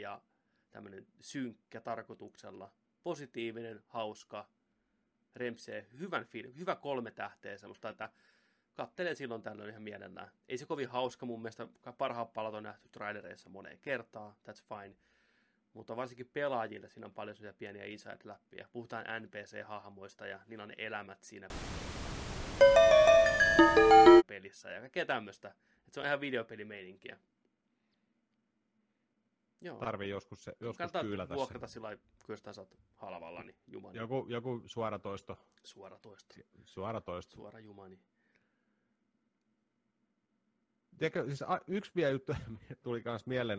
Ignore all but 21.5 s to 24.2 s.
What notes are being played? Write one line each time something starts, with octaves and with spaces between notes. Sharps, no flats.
C#5
E5
D#5
E5
A6
G#6
E4
A4
G5
F4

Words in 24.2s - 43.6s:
pelissä ja kaikkea tämmöistä. Et se on ihan videopelimeininkiä. Joo. Tarvii joskus, se, joskus Kannattaa kyylätä vuokrata sillä lailla, kun jostain saat halvalla, niin jumani. Joku, joku suoratoisto. Suora. Suoratoisto. Suora jumani. Tiedätkö, siis yksi vielä juttu tuli myös mieleen